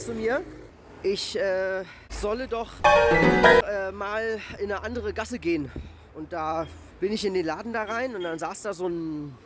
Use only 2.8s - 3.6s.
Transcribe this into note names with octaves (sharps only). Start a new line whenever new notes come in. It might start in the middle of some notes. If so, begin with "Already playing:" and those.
D5 G#5 C#6 G6
A#4
E3 B6
F#3 B3
A#4 B4 E5 G6 G#6 A#6